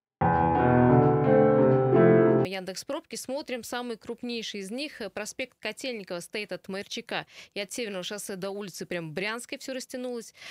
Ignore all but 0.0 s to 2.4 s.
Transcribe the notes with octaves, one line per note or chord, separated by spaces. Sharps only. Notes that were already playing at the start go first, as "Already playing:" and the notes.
E2
B2 B3
D3
A3 C4
C3
F3 A3 E4
C3